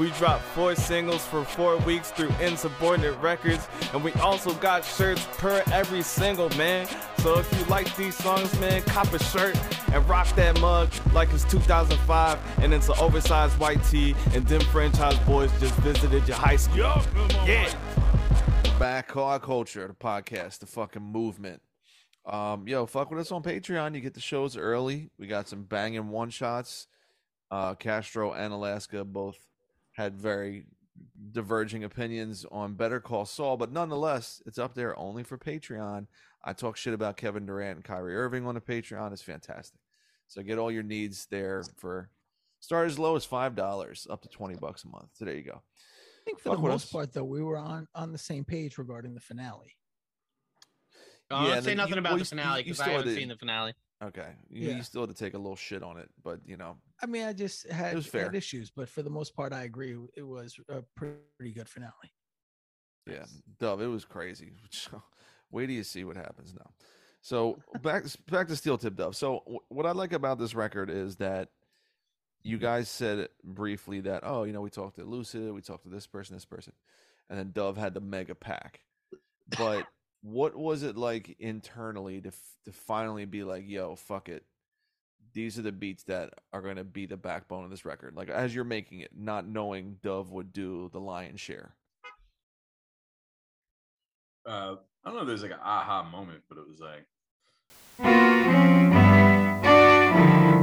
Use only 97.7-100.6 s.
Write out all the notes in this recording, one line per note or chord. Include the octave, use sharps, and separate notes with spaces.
A#3 B3 F4 F#4
F3 C4 C#4
G2 G3 B3 E5
D4 F#4 D5
D3 D#3 F3 G3 E4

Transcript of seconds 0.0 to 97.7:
We dropped four singles for four weeks through Insubordinate Records, and we also got shirts per every single, man. So if you like these songs, man, cop a shirt and rock that mug like it's 2005, and it's an oversized white tee, and them franchise boys just visited your high school. Yo, Yeah. Back Car Culture, the podcast, the fucking movement. Um, yo, fuck with us on Patreon. You get the shows early. We got some banging one shots. Uh, Castro and Alaska both had very diverging opinions on Better Call Saul, but nonetheless, it's up there only for Patreon. I talk shit about Kevin Durant and Kyrie Irving on the Patreon. It's fantastic. So get all your needs there for start as low as five dollars up to twenty bucks a month. So there you go. I think for Fuck the most us. part, though, we were on on the same page regarding the finale. Uh, I'll Yeah, not say nothing you- about well, the finale you because I haven't did- seen the finale. Okay, you, Yeah. you still had to take a little shit on it, but you know, I mean, I just had, was fair. had issues, but for the most part, I agree. It was a pretty good finale. Yeah, Dove, it was crazy. Wait till you see what happens now. So back back to Steel Tip Dove. So wh- what I like about this record is that you guys said briefly that oh, you know, we talked to Lucid, we talked to this person, this person, and then Dove had the mega pack. But what was it like internally to to finally be like, yo, fuck it. These are the beats that are going to be the backbone of this record. Like as you're making it, not knowing Dove would do the lion's share. uh, I don't know if there's like an aha moment, but it was like